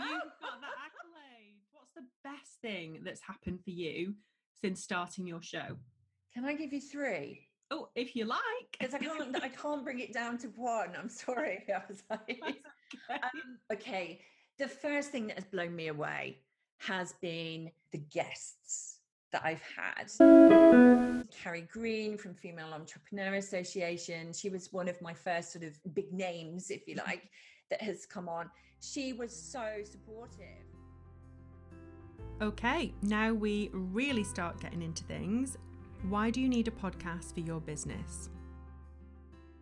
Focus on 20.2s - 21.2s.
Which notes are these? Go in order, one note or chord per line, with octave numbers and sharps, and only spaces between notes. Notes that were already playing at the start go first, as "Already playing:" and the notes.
Already playing: C#4 E4
E4 G#4
B3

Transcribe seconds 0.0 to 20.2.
Oh. You've got that accolade. What's the best thing that's happened for you since starting your show? Can I give you three? Oh, if you like. Because I can't I can't bring it down to one. I'm sorry. I was like, okay. Um, okay. The first thing that has blown me away has been the guests that I've had.